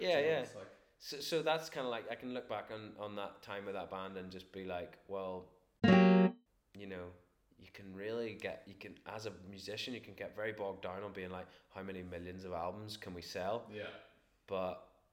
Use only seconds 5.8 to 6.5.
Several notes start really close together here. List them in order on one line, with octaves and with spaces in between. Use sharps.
A#3 F#3 G4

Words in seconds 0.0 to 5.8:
Yeah, yeah. It's like so, so that's kind of like I can look back on, on that time with that band and just be like, well,